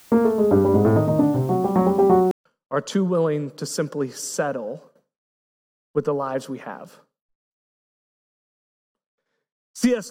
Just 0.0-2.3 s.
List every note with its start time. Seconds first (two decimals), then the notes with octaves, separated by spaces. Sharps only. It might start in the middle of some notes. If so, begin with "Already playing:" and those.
0.12 A#3
0.25 A3
0.38 G#3
0.51 G2 G3
0.65 G3
0.74 G#2 G#3
0.85 A2 A3
0.96 D#3 D#4
1.07 D#3 D#4
1.19 D3 D4
1.34 C3 C4
1.49 F#3 F#4
1.64 G3 G4
1.76 F#3 F#4
1.86 G3 G4
1.98 G3 G4
2.09 F#3 F#4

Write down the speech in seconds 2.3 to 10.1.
are too willing to simply settle with the lives we have. C.S.